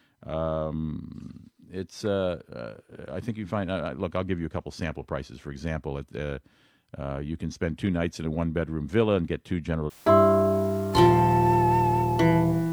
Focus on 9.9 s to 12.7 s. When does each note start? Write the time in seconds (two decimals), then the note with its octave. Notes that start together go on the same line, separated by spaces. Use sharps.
10.06 G2 E4 C6
10.95 D#1 F3 G5 A5 C6
12.19 E3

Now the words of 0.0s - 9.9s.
Um, it's uh, uh, I think you find uh, look I'll give you a couple sample prices for example at, uh, you can spend two nights in a one bedroom villa and get two general